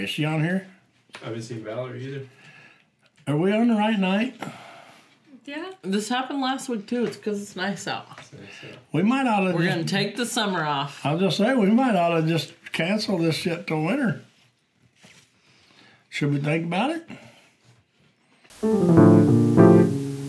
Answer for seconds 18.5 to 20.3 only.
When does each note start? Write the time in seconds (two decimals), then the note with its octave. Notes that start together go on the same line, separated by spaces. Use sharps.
18.63 A3
18.72 G3
18.80 F3
18.89 E3
18.97 A2 D3 F3 A3
19.27 A#2
19.57 A2 C#3 F3 A3 E4 G4
19.88 C#3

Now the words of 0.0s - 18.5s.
Is she on here? I haven't seen Valerie either. Are we on the right night? Yeah. This happened last week too. It's because it's nice out. We might ought to. We're just, gonna take the summer off. I'll just say we might ought to just cancel this shit till winter. Should we think about it?